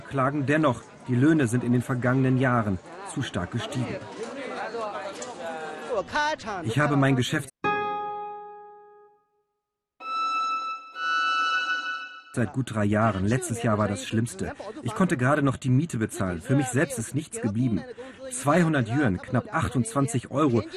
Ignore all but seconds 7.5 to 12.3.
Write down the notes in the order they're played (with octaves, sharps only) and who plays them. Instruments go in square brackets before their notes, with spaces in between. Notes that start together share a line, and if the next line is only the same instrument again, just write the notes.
[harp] G#4
[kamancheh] E6
E6 F#6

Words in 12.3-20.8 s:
seit gut drei Jahren. Letztes Jahr war das Schlimmste. Ich konnte gerade noch die Miete bezahlen. Für mich selbst ist nichts geblieben. 200 Yuan, knapp 28 Euro,